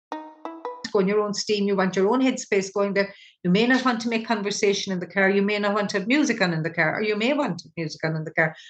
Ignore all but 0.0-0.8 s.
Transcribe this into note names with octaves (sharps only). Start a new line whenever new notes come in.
D#4
E4
B4